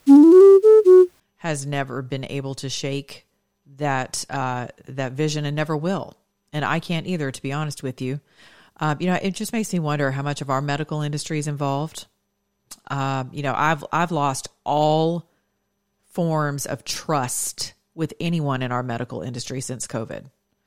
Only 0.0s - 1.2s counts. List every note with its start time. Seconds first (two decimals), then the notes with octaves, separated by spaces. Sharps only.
0.07 C#4
0.16 D4
0.23 E4
0.32 F#4
0.41 G4
0.63 A4
0.85 F#4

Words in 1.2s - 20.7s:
has never been able to shake that uh, that vision and never will. And I can't either, to be honest with you. Um, you know, it just makes me wonder how much of our medical industry is involved. Um, you know, I've I've lost all forms of trust with anyone in our medical industry since COVID.